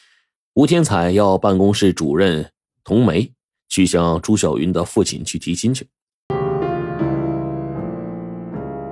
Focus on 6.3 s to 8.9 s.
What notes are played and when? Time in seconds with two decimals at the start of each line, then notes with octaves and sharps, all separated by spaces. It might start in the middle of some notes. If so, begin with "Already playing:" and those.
Already playing: E1 D2 C#3 G4
6.62 F4
6.99 C#2 C#3 E3 G3 E4
7.75 A#1 A#2 A3
8.52 C#2 C#3 G3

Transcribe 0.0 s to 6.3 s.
吴天才要办公室主任童梅去向朱小云的父亲去提亲去。